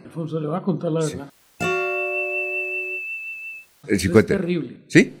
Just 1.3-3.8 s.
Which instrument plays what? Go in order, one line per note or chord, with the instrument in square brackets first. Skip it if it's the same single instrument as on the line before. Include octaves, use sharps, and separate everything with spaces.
[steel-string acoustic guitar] F#4 D5 F5 [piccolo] E7